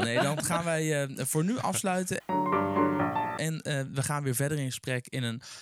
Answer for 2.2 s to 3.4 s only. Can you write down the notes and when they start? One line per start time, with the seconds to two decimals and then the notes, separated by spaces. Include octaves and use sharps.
2.29 D3 F#3 A#5
2.46 C6
2.52 G2 D6
2.76 D3 F#3 C6
2.99 A#1
3.15 A5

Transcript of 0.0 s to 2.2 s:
Nee, dan gaan wij eh, voor nu afsluiten.